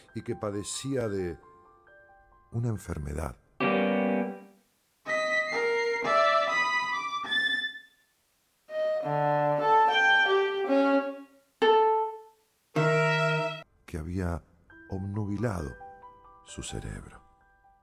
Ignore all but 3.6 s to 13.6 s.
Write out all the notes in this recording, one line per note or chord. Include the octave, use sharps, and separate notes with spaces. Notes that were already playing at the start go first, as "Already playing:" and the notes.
G3 A#3 B3 C#4 G4
D#5 B6
A#4 C7
D5 E5
B5 D#6
D6
A6
D#5
D3
A4
G5
G4
C#4
A4
D#3 A#4 E5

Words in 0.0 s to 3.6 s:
y que padecía de una enfermedad